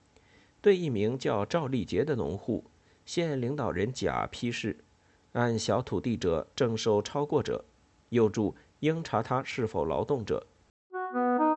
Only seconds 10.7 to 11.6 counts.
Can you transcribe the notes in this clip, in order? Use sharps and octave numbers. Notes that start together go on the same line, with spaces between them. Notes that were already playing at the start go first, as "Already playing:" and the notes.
F#4
B3
D#4